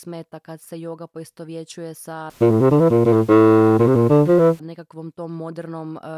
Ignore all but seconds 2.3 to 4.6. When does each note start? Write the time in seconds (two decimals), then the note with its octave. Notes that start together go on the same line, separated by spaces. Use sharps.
2.41 A#2
2.51 A2
2.61 C3
2.71 D3
2.80 E3
2.90 A#2
3.05 A#2
3.13 A2
3.29 A2
3.79 A#2
3.87 C3
3.95 A#2
4.09 D3
4.28 F3
4.39 E3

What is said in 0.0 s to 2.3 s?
smeta kad se joga poistovjećuje sa